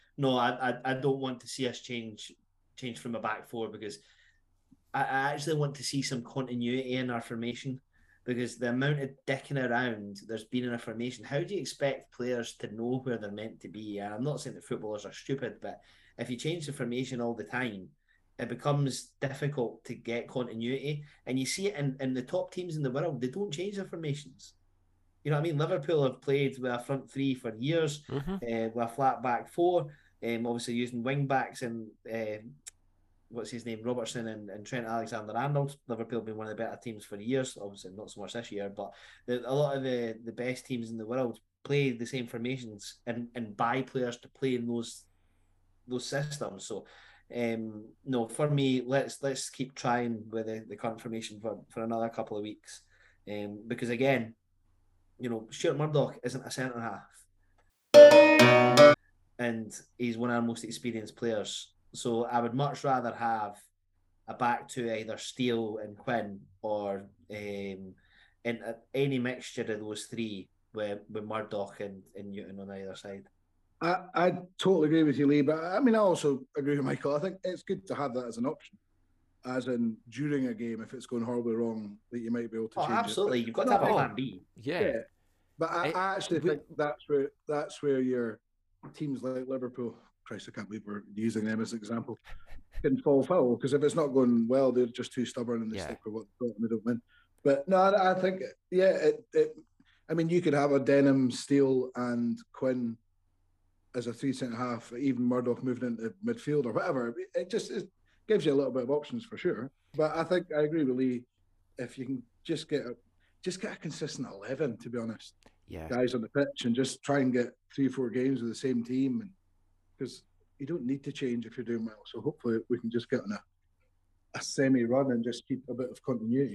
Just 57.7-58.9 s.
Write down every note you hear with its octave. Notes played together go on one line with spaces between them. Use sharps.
D4
D#4
B2
D3